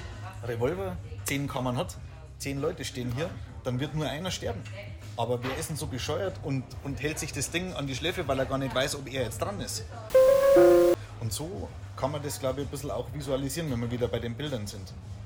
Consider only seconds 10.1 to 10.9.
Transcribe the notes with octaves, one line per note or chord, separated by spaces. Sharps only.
C5
C#5
C#5
F4
F4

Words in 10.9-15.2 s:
Und so kann man das, glaube ich, ein bisschen auch visualisieren, wenn wir wieder bei den Bildern sind.